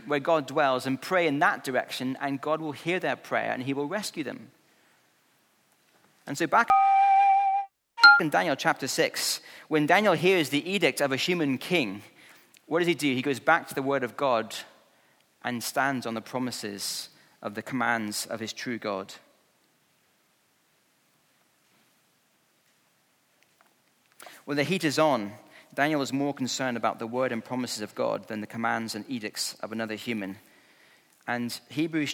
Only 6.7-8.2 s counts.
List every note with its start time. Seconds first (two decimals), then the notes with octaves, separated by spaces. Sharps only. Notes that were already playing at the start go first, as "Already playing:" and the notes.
Already playing: G5 D#6
7.98 A#5
8.04 G#5 F6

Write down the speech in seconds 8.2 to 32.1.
in Daniel chapter 6, when Daniel hears the edict of a human king, what does he do? He goes back to the word of God and stands on the promises of the commands of his true God. When the heat is on, Daniel is more concerned about the word and promises of God than the commands and edicts of another human. And Hebrews